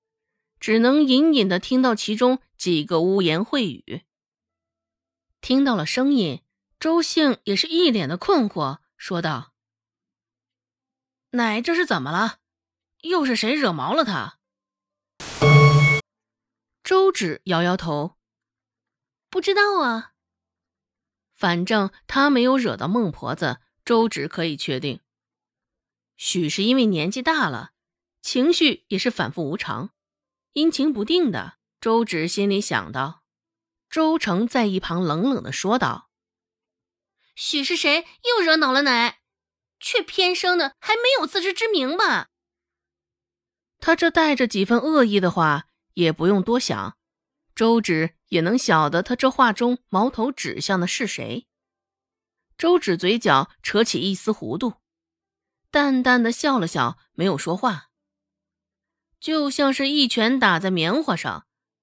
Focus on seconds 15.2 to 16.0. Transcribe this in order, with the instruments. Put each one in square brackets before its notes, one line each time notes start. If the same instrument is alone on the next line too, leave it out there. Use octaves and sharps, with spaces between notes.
[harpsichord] D3 [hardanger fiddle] C#6